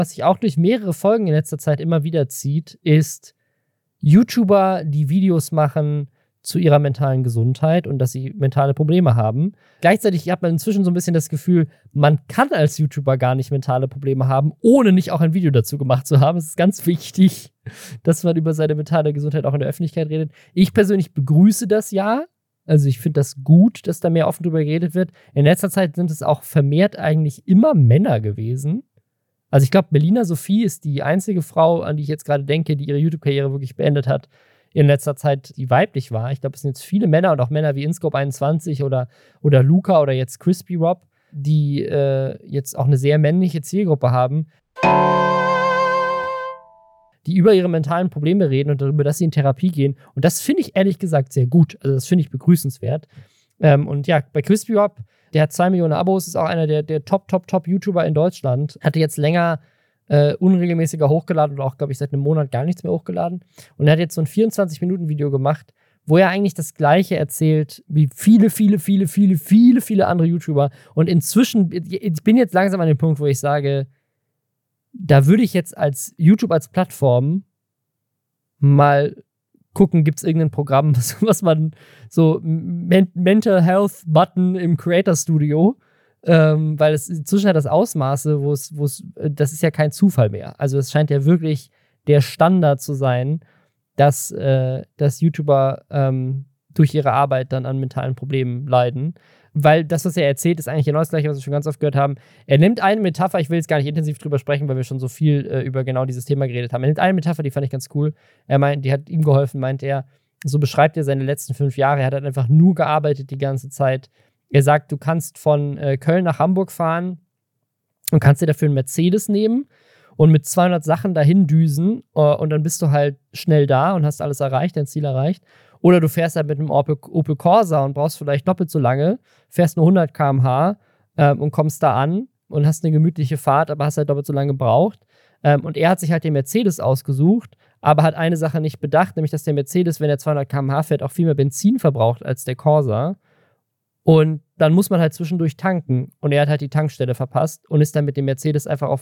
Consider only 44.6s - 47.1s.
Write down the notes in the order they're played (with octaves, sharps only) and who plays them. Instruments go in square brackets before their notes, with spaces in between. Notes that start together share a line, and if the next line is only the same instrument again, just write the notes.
[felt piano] D3 F#3 D#7 [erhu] C5 [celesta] E5 A5 B5